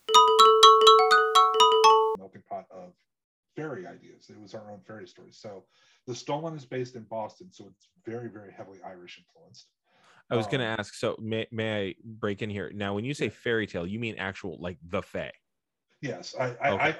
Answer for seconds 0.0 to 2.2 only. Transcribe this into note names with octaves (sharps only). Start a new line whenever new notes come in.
A4
B5 D#6
A4
C#6 E6
A4
A4 C#6 E6
A4
C#6 E6
F#5
D#6 F#6
A4
F#5 C#6 E6
A4
B5 D#6
A4
A5 C#6
A4